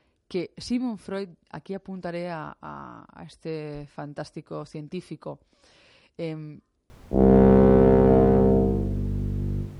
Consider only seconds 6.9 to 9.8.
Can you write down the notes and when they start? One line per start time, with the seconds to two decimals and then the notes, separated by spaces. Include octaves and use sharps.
7.13 G1 C2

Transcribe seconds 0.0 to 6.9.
que Simon Freud, aquí apuntaré a, este fantástico científico, em,